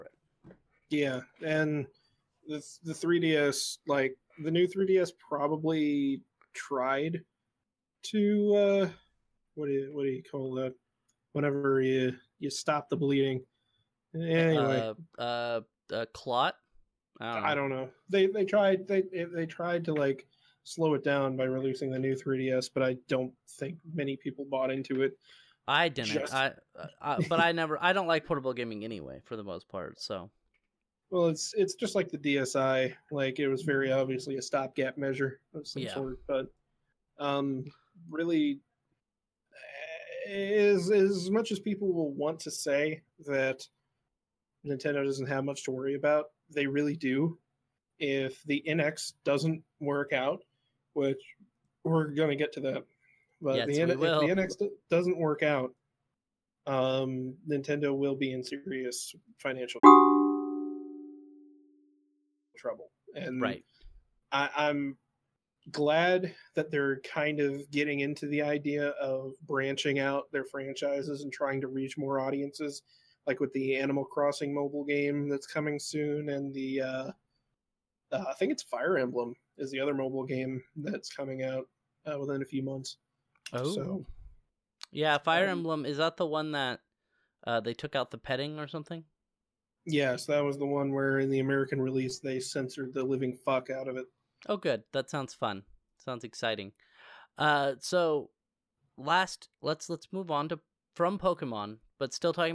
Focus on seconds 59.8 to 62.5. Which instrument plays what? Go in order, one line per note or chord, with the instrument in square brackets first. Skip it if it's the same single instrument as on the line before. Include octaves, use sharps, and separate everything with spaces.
[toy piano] D4 F#4 G4 F#5 D#6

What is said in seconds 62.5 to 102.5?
trouble. And right, I, I'm glad that they're kind of getting into the idea of branching out their franchises and trying to reach more audiences, like with the Animal Crossing mobile game that's coming soon, and the uh, uh, I think it's Fire Emblem is the other mobile game that's coming out uh, within a few months. oh So yeah. Fire um, Emblem is that the one that uh, they took out the petting or something? yes, that was the one where in the American release they censored the living fuck out of it. Oh, good. That sounds fun. Sounds exciting. Uh, so last, let's let's move on to from Pokemon, but still talking